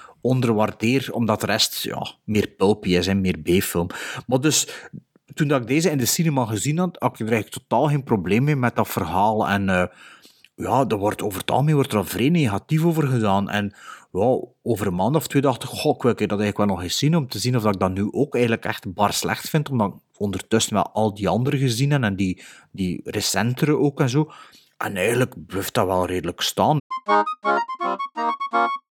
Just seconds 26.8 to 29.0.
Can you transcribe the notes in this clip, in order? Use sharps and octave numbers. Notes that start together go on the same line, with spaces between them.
C6
G#3 D#4 C#6
D#6
G#3 C#4 F4 C#6
A#5
C6
G3 C4 F4 C#6
C#6
A#3 D#4 A#5
C#6
C#6
A#3 C#4 F4 C#6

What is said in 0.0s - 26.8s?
onderwaardeer, omdat de rest ja, meer pulpy is en meer B-film. Maar dus... Toen dat ik deze in de cinema gezien had, had ik er eigenlijk totaal geen probleem mee met dat verhaal. En eh, ja, er wordt over het algemeen wordt er al vrij negatief over gedaan. En ja, over een maand of twee dacht ik, goh, ik wil dat eigenlijk wel nog eens zien, om te zien of dat ik dat nu ook eigenlijk echt bar slecht vind, omdat ik ondertussen wel al die andere gezien heb, en die, die recentere ook en zo. En eigenlijk blijft dat wel redelijk staan.